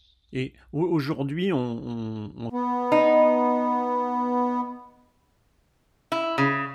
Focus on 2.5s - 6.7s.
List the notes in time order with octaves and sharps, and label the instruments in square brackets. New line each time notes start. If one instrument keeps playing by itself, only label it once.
[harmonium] B3
[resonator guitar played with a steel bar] D#4
E4
C#3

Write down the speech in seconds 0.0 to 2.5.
Et aujourd'hui, on,